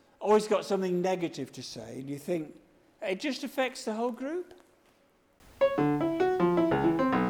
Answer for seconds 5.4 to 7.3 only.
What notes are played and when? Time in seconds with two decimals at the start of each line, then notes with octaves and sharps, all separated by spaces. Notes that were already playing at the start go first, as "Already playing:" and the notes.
5.61 C#5
5.78 D3
6.01 E4
6.20 F#4
6.40 F3
6.57 E4
6.71 C#2
6.84 E3
6.99 C4
7.13 B1